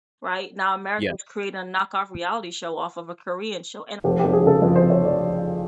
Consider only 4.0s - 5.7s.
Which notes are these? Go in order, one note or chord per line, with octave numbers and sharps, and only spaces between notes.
F1 G4
F1 G4
G#4
C#3 A4
F2 B4
C5
F1
C#5
F1
D5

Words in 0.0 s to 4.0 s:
Right now, yeah America's creating a knockoff reality show off of a Korean show, and